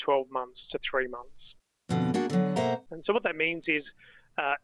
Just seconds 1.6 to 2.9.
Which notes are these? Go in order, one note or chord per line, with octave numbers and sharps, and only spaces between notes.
F2 B2 D3
A#3 D4 F#4 G#4 D5
D3 F#3
B2 A#3 C5 E5 F#5 A#5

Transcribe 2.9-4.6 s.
And so what that means is, uh,